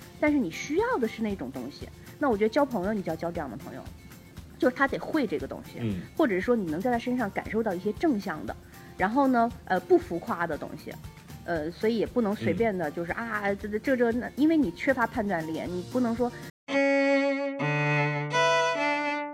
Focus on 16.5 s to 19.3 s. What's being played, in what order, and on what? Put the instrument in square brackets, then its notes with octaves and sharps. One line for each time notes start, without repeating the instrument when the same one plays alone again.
[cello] C#4
D3
B4 E5
D4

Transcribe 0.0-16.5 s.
但是你需要的是那种东西。那我觉得交朋友，你就要交这样的朋友，就是他得会这个东西，嗯或者是说你能在他身上感受到一些正向的，然后呢，呃，不浮夸的东西。呃，所以也不能随便的，就是、啊，这这这这那，因为你缺乏判断力，你不能说